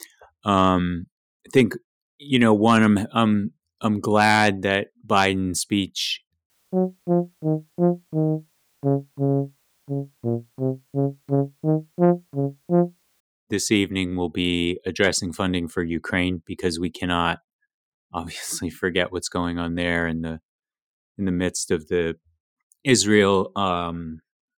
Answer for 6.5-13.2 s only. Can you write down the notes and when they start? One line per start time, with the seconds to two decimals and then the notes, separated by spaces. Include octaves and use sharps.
6.73 F#3
7.08 F3
7.43 D#3
7.79 F3
8.13 D#3
8.84 C#3
9.19 C#3
9.89 C#3
10.24 A#2
10.59 C3
10.95 C#3
11.30 C#3
11.64 D#3
11.99 F3
12.35 C#3
12.70 F3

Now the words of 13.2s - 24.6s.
this evening will be addressing funding for Ukraine because we cannot obviously forget what's going on there in the in the midst of the Israel um,